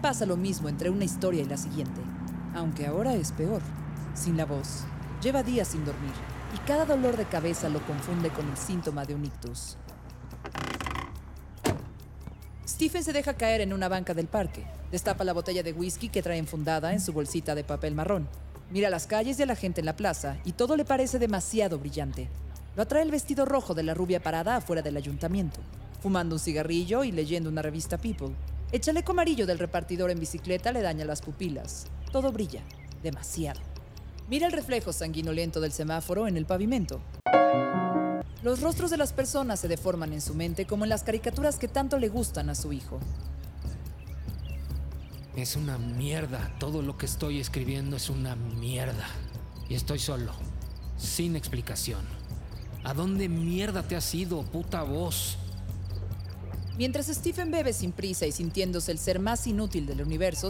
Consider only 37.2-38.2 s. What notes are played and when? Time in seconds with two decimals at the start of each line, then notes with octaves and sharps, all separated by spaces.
37.26 F#5
37.33 D#4 C#5 F5
37.53 C3
37.73 F#3
37.94 D#4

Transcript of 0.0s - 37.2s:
pasa lo mismo entre una historia y la siguiente. Aunque ahora es peor. Sin la voz, lleva días sin dormir y cada dolor de cabeza lo confunde con el síntoma de un ictus. Stephen se deja caer en una banca del parque. Destapa la botella de whisky que trae enfundada en su bolsita de papel marrón. Mira las calles y a la gente en la plaza y todo le parece demasiado brillante. Lo atrae el vestido rojo de la rubia parada afuera del ayuntamiento, fumando un cigarrillo y leyendo una revista People. El chaleco amarillo del repartidor en bicicleta le daña las pupilas. Todo brilla, demasiado. Mira el reflejo sanguinolento del semáforo en el pavimento.